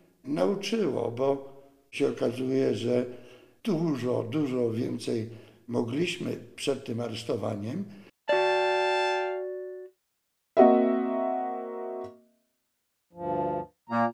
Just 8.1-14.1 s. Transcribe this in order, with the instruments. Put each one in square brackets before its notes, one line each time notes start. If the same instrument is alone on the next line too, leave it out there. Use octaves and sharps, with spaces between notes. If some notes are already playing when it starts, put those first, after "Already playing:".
[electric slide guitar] F#4 D5 [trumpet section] F5 G5 A5
[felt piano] A#3 C4 F#4 D#5 E5
[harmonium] D2 G2 F3
[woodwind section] A#2 A#3 [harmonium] A#5